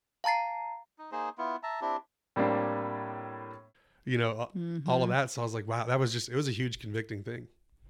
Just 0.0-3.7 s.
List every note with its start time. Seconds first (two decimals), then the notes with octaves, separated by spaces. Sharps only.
0.24 F5 A5 A#5 A6 C7
0.99 D#4
1.12 A#3 D#4 G#4 C5
1.38 B3 E4 F4
1.63 E5 A5 A#5
1.81 C4 D4 E4 G4
2.36 A2 G3 A#3 C4 D4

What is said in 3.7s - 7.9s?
you know Mm-hmm. all of that so i was like wow that was just it was a huge convicting thing